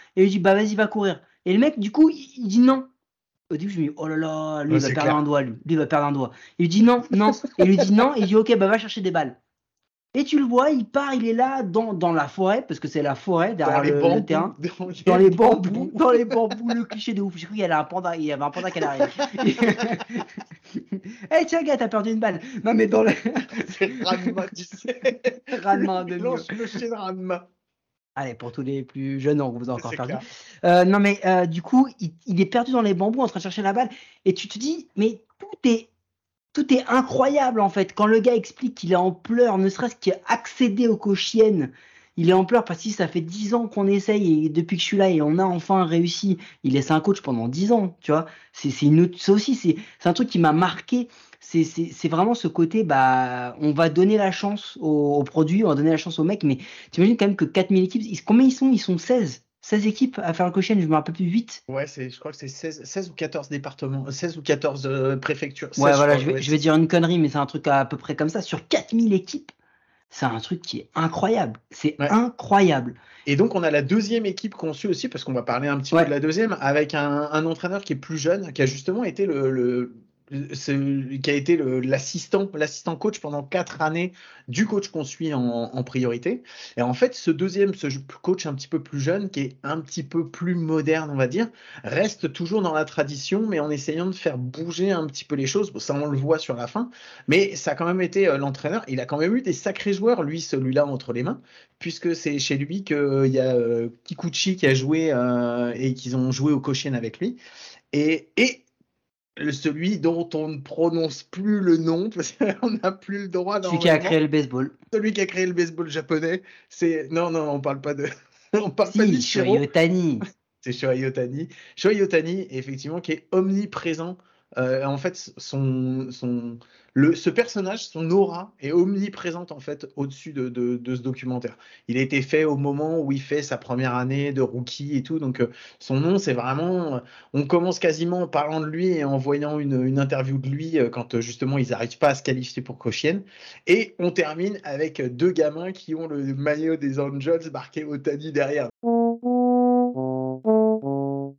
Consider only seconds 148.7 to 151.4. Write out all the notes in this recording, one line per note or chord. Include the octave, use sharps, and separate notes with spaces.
A#3
B3
C3
A3
C#3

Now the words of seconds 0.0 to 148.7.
Et il lui dit, bah, vas-y, va courir. Et le mec, du coup, il, dit non. Au début, je me dis, oh là là, lui, il va perdre un doigt, lui. Lui, il va perdre un doigt. Il lui dit non, non. Et il lui dit non. Et il dit, ok, bah, va chercher des balles. Et tu le vois, il part, il est là dans, dans la forêt, parce que c'est la forêt derrière le, terrain. Dans, les bambous, dans les bambous, le cliché de ouf. J'ai cru qu'il y avait un panda, il y avait un panda qui allait hey, tiens, gars, t'as perdu une balle. Non, mais dans le. c'est Ranma, tu sais. Ranma de le chien Ranma. Allez, pour tous les plus jeunes, on vous a encore perdu. Euh, non, mais euh, du coup, il, il, est perdu dans les bambous en train de chercher la balle. Et tu te dis, mais tout est tout est incroyable en fait. Quand le gars explique qu'il est en pleurs, ne serait-ce qu'accéder aux cochiennes, il est en pleurs parce que ça fait dix ans qu'on essaye et depuis que je suis là et on a enfin réussi. Il laisse un coach pendant dix ans, tu vois. C'est une ça aussi c'est un truc qui m'a marqué. C'est vraiment ce côté bah on va donner la chance aux, produits, on va donner la chance aux mecs, mais tu imagines quand même que 4000 équipes, combien ils sont? Ils sont 16 16 équipes à faire le cochen, je me rappelle plus 8. Ouais, c'est, je crois que c'est 16, 16 ou 14 départements, 16 ou 14 euh, préfectures. ouais, voilà, je, vais, je vais dire une connerie, mais c'est un truc à, peu près comme ça. Sur 4000 équipes, c'est un truc qui est incroyable. C'est incroyable. Et donc, on a la deuxième équipe suit aussi, parce qu'on va parler un petit peu de la deuxième, avec un, un, entraîneur qui est plus jeune, qui a justement été le, le qui a été l'assistant, l'assistant coach pendant quatre années du coach qu'on suit en, en, priorité. Et en fait, ce deuxième, ce coach un petit peu plus jeune, qui est un petit peu plus moderne, on va dire, reste toujours dans la tradition, mais en essayant de faire bouger un petit peu les choses. Bon, ça, on le voit sur la fin, mais ça a quand même été euh, l'entraîneur. Il a quand même eu des sacrés joueurs, lui, celui-là entre les mains, puisque c'est chez lui qu'il euh, y a euh, Kikuchi qui a joué euh, et qu'ils ont joué au Koshien avec lui. Et, et celui dont on ne prononce plus le nom parce qu'on n'a plus le droit. Celui qui a créé le baseball. Celui qui a créé le baseball japonais. C'est non non on parle pas de. on parle pas de Shohei C'est Shohei Otani. Shohei Otani effectivement qui est omniprésent. Euh, en fait son son le, ce personnage, son aura est omniprésente en fait au-dessus de, de, de, ce documentaire. Il a été fait au moment où il fait sa première année de rookie et tout, donc euh, son nom c'est vraiment. on commence quasiment en parlant de lui et en voyant une, une interview de lui euh, quand euh, justement ils n'arrivent pas à se qualifier pour Cochienne. Et on termine avec deux gamins qui ont le maillot des Angels marqué Otani derrière.